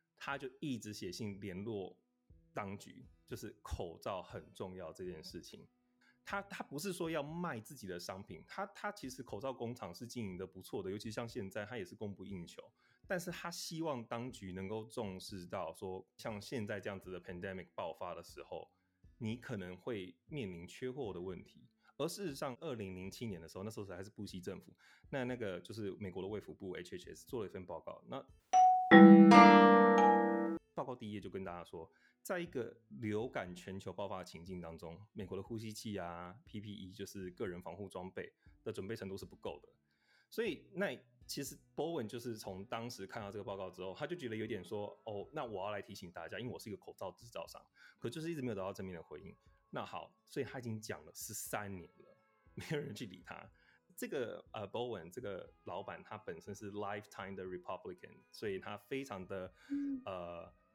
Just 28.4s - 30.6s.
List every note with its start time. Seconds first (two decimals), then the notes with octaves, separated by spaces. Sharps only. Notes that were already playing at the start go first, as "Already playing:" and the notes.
28.53 F#5
28.91 E3 G3 G#3
29.31 A#3 D4
29.98 G#5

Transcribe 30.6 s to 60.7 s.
报告第一页就跟大家说。在一个流感全球爆发的情境当中，美国的呼吸器啊、PPE 就是个人防护装备 的准备程度是不够的。所以，那其实 Bowen 就是从当时看到这个报告之后，他就觉得有点说：“哦，那我要来提醒大家，因为我是一个口罩制造商，可就是一直没有得到正面的回应。”那好，所以他已经讲了十三年了，没有人去理他。这个呃，Bowen 这个老板他本身是 lifetime 的 Republican，所以他非常的、嗯、呃